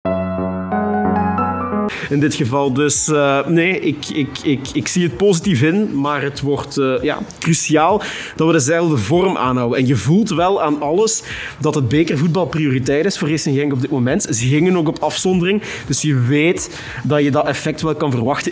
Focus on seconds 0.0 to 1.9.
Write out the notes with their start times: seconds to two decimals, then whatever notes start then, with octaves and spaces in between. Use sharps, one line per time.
0.05 F#2 E5
0.38 F#2
0.72 G#3 F#5
0.94 F#5
1.05 F#2
1.16 G#5
1.38 B3 E6
1.61 D6
1.72 G#3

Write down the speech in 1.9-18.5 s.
in dit geval. Dus uh, nee, ik, ik, ik, ik zie het positief in, maar het wordt uh, ja, cruciaal dat we dezelfde vorm aanhouden. En je voelt wel aan alles dat het bekervoetbal prioriteit is voor Racing Genk op dit moment. Ze gingen ook op afzondering, dus je weet dat je dat effect wel kan verwachten